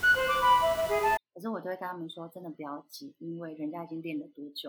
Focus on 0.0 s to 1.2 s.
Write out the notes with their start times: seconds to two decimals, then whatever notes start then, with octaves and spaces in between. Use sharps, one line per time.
0.02 F#6
0.15 C5
0.28 D6
0.41 B5
0.61 E5
0.75 E5
0.89 G#4
1.02 A5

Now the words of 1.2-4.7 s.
可是我就会跟他们说，真的不要急，因为人家已经练了多久？